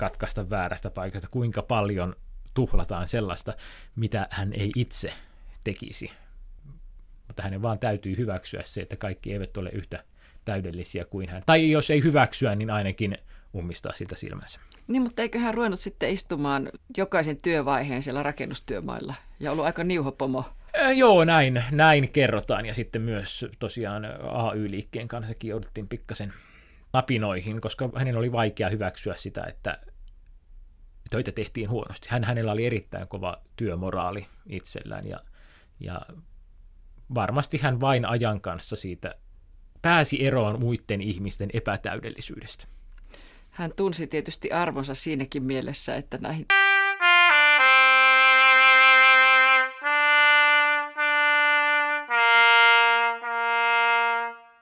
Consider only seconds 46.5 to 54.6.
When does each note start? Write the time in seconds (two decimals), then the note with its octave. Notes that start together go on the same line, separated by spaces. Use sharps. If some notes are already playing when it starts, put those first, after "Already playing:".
Already playing: G4
47.01 F4
47.30 D4
47.59 C4
49.84 D4
50.99 D4
52.11 A#3
53.24 A#3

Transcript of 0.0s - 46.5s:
katkaista väärästä paikasta, kuinka paljon tuhlataan sellaista, mitä hän ei itse tekisi. Mutta hänen vaan täytyy hyväksyä se, että kaikki eivät ole yhtä täydellisiä kuin hän. Tai jos ei hyväksyä, niin ainakin ummistaa siltä silmänsä. Niin, mutta eikö hän ruvennut sitten istumaan jokaisen työvaiheen siellä rakennustyömailla ja ollut aika niuhopomo? Joo, näin, näin kerrotaan. Ja sitten myös tosiaan AY-liikkeen kanssa jouduttiin pikkasen napinoihin, koska hänen oli vaikea hyväksyä sitä, että töitä tehtiin huonosti. Hän, hänellä oli erittäin kova työmoraali itsellään ja, ja varmasti hän vain ajan kanssa siitä pääsi eroon muiden ihmisten epätäydellisyydestä. Hän tunsi tietysti arvonsa siinäkin mielessä, että näihin